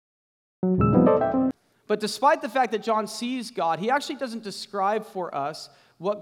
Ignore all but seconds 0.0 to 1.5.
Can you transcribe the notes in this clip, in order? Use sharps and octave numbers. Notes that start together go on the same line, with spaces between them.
F#3
D#2 A#2 C#3 G#3 E6
F3 G3 B3 C4 D#4
A4 C5 D5 D#5
E5 G5
C4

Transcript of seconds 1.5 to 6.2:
But despite the fact that John sees God, he actually doesn't describe for us what